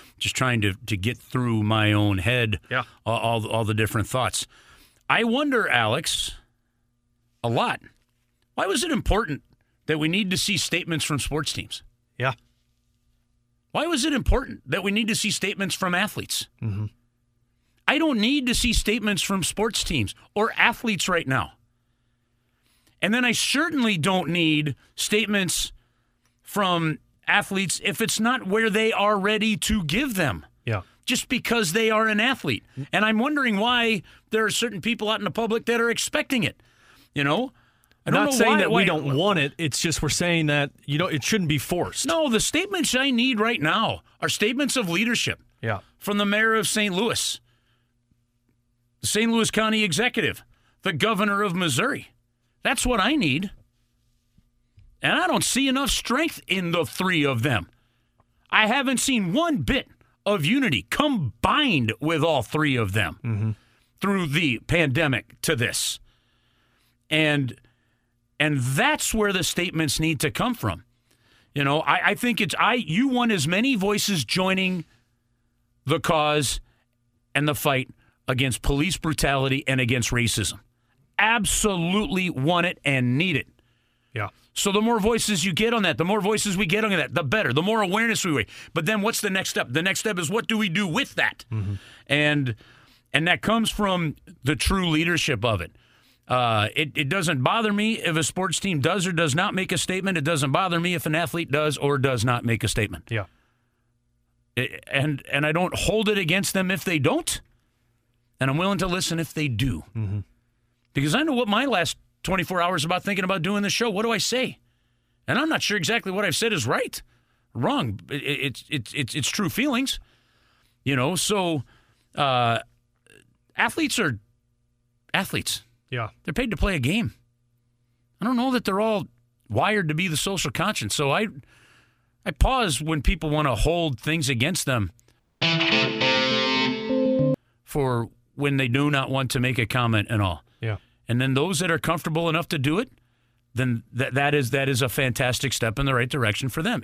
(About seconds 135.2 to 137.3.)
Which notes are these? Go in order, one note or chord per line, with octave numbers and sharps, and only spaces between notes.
E3 E4
C3 A3
C3 C4
A3
A3
C4
D3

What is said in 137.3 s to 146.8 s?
for when they do not want to make a comment and all. Yeah. And then those that are comfortable enough to do it, then that that is that is a fantastic step in the right direction for them